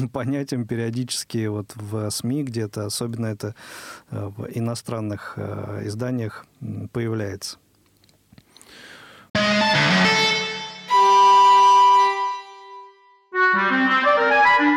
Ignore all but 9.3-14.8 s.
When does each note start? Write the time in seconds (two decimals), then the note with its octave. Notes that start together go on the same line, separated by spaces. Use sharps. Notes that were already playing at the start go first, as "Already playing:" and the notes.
9.35 G#3
9.61 A5
9.75 D2
9.90 F#2
10.05 A4
10.89 G4 B5
13.34 F#4
13.54 G3
13.70 C4
13.88 C4
14.04 D5
14.17 A#4
14.30 G#5
14.44 B5
14.60 D4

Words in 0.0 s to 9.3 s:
понятием периодически вот в СМИ где-то, особенно это э, в иностранных э, изданиях появляется.